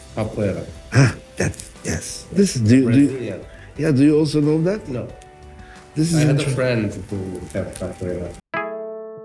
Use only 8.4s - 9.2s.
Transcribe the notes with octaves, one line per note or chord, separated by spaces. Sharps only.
A3 E4 G#4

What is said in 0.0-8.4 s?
Capoeira. Ah, That yes. This is do, you- do you, Brazilian. yeah. Do you also know that? No. This is I had a inter- friend who had capoeira.